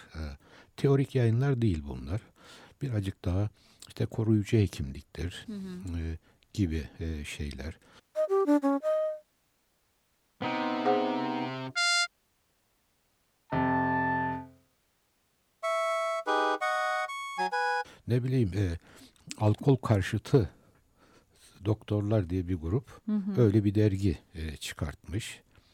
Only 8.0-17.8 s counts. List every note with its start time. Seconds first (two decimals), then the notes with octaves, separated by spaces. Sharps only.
8.16 D#5
8.29 G4
8.46 D4
8.62 C#4
8.83 D#5
10.42 C3 B3 D#4
10.85 G#4 C5 F#5
11.77 F5
13.52 F2 C3 A5
15.63 E5 C#6
16.27 D#4 G4 G#4 B4
16.61 D#5 F#5 C#6
17.08 C#6
17.38 F#3 G#5
17.52 B4 G#5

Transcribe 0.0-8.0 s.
E, teorik yayınlar değil bunlar. Birazcık daha işte koruyucu hekimliktir e, gibi e, şeyler.